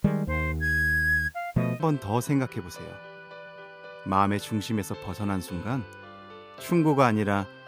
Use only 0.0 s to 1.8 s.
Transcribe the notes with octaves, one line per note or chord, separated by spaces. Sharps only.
D#3 G3 G#3
D#2 C5
G#6
F5
B2 F3 A3 D#5